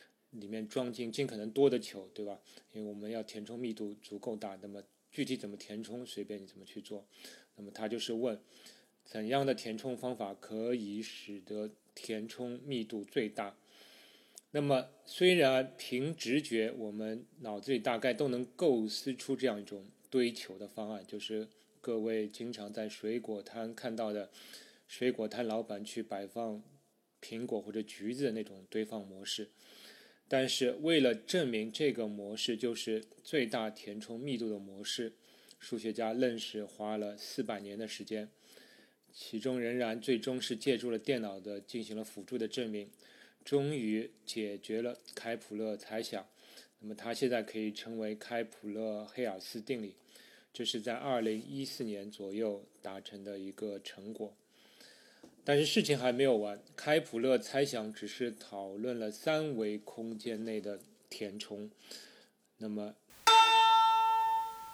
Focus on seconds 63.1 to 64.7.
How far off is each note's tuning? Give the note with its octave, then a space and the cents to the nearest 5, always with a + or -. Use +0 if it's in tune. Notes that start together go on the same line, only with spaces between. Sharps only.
A4 +30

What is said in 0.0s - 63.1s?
里面装进尽可能多的球，对吧？因为我们要填充密度足够大，那么。具体怎么填充，随便你怎么去做。那么他就是问，怎样的填充方法可以使得填充密度最大？那么虽然凭直觉，我们脑子里大概都能构思出这样一种堆球的方案，就是各位经常在水果摊看到的，水果摊老板去摆放苹果或者橘子的那种堆放模式。但是，为了证明这个模式就是最大填充密度的模式，数学家愣是花了四百年的时间，其中仍然最终是借助了电脑的进行了辅助的证明，终于解决了开普勒猜想。那么，它现在可以称为开普勒黑尔斯定理，这是在二零一四年左右达成的一个成果。但是事情还没有完，开普勒猜想只是讨论了三维空间内的填充。那么